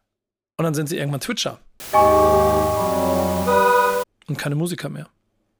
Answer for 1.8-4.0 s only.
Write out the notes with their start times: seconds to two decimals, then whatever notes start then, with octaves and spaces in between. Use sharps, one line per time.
1.93 D#2 G#2 G4 D#5 G#5 C#6
2.75 F2 F#3 G3
3.47 G3 B4 D#6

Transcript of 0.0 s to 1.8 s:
und dann sind sie irgendwann Twitcher